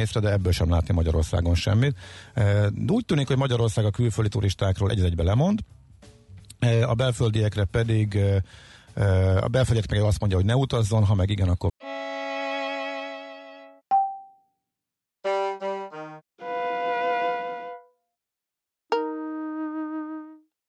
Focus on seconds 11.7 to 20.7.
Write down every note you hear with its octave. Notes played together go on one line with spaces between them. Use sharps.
C#4 E5
G5
G3
G3
D#3
B4 F5
D#4 A#4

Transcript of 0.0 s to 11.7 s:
észre, de ebből sem látni Magyarországon semmit. Úgy tűnik, hogy Magyarország a külföldi turistákról egy egybe lemond, a belföldiekre pedig a belföldiek meg azt mondja, hogy ne utazzon, ha meg igen, akkor